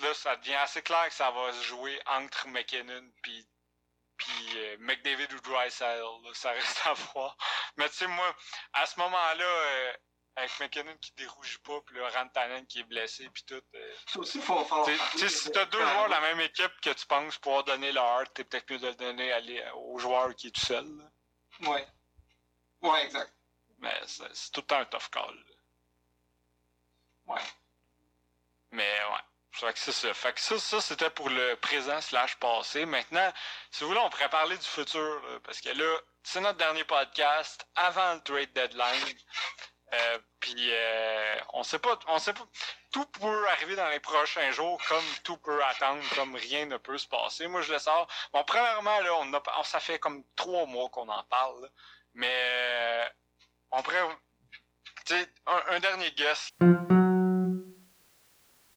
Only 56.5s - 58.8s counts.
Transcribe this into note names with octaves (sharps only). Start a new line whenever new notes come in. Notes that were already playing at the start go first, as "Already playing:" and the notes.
F3
F#3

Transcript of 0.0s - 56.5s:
là ça devient assez clair que ça va se jouer entre McKinnon puis puis euh, McDavid ou Drysdale, là, ça reste à voir. Mais tu sais moi, à ce moment-là, euh, avec McKinnon qui dérougit pas, puis le Rantanen qui est blessé puis tout. euh, Ça aussi, faut faire. si t'as deux joueurs de la même équipe que tu penses pouvoir donner le heart, t'es peut-être mieux de le donner à au joueur qui est tout seul. là. Ouais. Ouais, exact. Mais c'est c'est tout le temps un tough call. là. Ouais. Mais ouais. Fait que c'est ça. Fait que ça, ça c'était pour le présent slash passé. Maintenant, si vous voulez, on pourrait parler du futur. là, parce que là, c'est notre dernier podcast avant le trade deadline. Euh, puis euh, on sait pas. On sait pas. tout peut arriver dans les prochains jours, comme tout peut attendre, comme rien ne peut se passer. Moi, je le sors. Bon, premièrement, là, on a, ça fait comme trois mois qu'on en parle, mais euh, on pourrait, tu sais, un, dernier guess